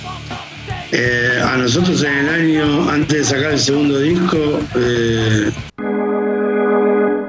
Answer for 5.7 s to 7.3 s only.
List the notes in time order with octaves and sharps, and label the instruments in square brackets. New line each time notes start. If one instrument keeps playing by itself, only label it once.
[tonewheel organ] G#3 B3 D4 G#4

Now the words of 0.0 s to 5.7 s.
eh, a nosotros en el año, antes de sacar el segundo disco, eh,